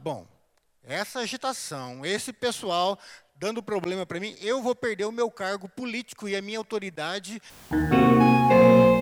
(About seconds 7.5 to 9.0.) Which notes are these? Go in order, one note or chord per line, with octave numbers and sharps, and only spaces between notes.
D#2 D#3
C3 A#3 C4 F#4
G#5
B1 F#3 A#3 C5